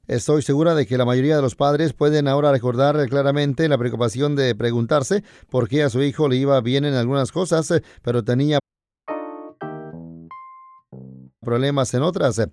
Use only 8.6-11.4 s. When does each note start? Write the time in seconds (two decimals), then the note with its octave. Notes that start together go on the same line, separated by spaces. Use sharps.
9.08 D4 D#4 F4 A4 D#5 C#6
9.61 D2 D#3 A#3 G4 E5 G6
9.93 E2
10.31 C6
10.92 C2